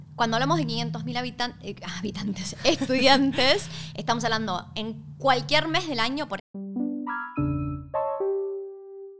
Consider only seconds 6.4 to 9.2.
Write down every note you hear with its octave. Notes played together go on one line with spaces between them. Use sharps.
G3
B3 D4
A#5 B5 D6 E6 F6 G#6
G1 E2 C#3 D4 E6 D#7
C#5 D#5 A5 C6 C#6 E6
G4